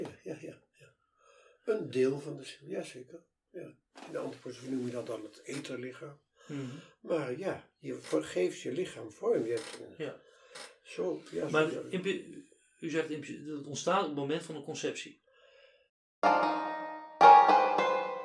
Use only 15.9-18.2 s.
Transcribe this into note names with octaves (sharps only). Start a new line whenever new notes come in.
F3 C4 D4 D#4 F5
D#4
G4 G#4 A#4 C#5
G4 B4 C5
B4 C5